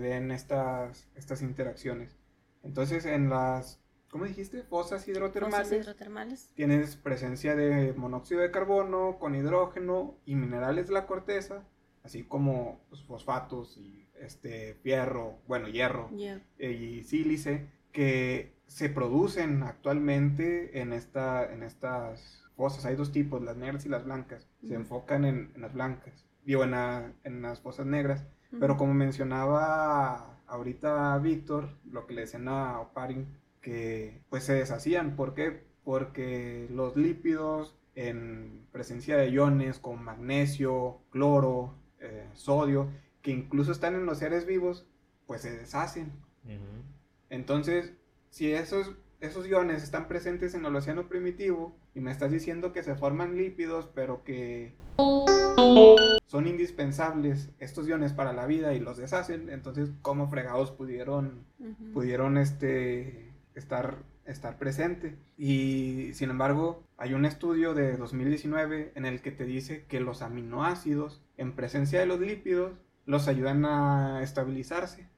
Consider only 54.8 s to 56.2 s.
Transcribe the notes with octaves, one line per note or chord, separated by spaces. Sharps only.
C#4
G4
B3
A3
F#6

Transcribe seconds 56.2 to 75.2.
son indispensables estos iones para la vida y los deshacen, entonces cómo fregados pudieron pudieron este estar estar presente. Y sin embargo, hay un estudio de 2019 en el que te dice que los aminoácidos en presencia de los lípidos los ayudan a estabilizarse.